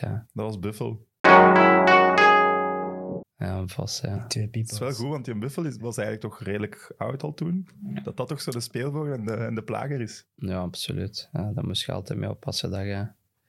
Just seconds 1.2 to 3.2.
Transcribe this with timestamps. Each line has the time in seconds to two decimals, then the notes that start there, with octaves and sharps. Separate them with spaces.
1.24 F#2 D#3 G#3 C#4 F#4
1.56 E4
1.87 F#4
2.18 G#4